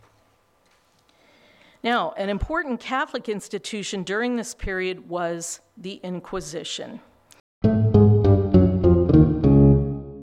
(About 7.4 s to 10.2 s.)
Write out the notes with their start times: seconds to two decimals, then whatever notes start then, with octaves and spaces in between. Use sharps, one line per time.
7.64 A2 A3
7.94 G#2 G#3
8.24 G2 G3
8.54 F#2 F#3
8.84 F2 F3
9.09 D3
9.14 D#2 D#3
9.44 C#2 C#3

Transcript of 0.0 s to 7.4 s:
Now, an important Catholic institution during this period was the Inquisition.